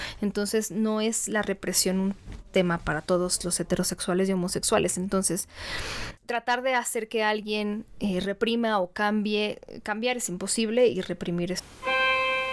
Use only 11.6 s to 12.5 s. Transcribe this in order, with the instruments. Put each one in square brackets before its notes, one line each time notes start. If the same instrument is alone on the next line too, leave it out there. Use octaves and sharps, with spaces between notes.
[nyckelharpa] C5 G5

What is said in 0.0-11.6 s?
Entonces no es la represión un tema para todos los heterosexuales y homosexuales. Entonces, tratar de hacer que alguien eh, reprima o cambie, cambiar es imposible y reprimir es